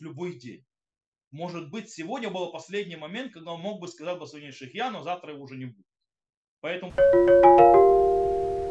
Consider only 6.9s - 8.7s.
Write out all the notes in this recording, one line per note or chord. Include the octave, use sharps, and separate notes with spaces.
C#5
F4
C#5
F4 G#5
A#4 F5
G4